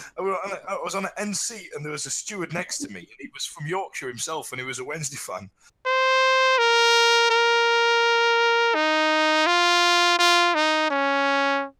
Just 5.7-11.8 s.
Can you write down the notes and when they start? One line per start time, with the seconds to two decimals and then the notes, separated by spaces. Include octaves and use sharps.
5.86 C5
6.58 A#4
7.30 A#4
8.75 D#4
9.46 F4
10.19 F4
10.55 D#4
10.90 C#4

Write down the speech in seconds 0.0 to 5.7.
we were a, I was on an end seat, and there was a steward next to me, and he was from Yorkshire himself, and he was a Wednesday fan,